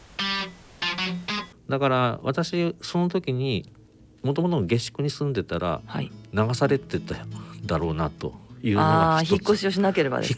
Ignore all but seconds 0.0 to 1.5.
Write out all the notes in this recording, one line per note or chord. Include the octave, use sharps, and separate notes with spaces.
G3
F3
F#3
G#3